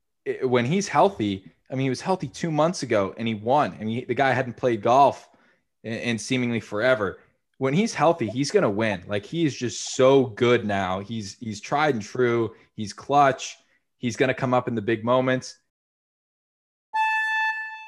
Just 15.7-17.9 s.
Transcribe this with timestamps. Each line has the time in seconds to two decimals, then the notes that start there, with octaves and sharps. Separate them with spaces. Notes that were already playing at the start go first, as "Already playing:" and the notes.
16.95 A5